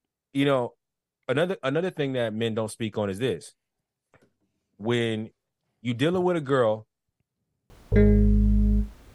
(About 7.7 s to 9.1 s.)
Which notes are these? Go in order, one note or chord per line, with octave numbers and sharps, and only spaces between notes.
G#1 G#3